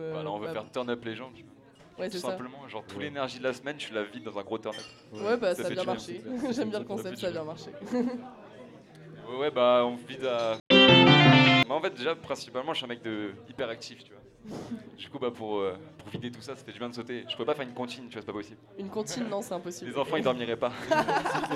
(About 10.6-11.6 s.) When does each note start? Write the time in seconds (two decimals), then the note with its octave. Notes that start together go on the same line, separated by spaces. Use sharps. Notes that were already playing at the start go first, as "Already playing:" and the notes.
10.70 G3 C4 G4
10.88 C3 F3 A4
11.07 D3 G4
11.20 C3 F4
11.33 D4
11.46 F4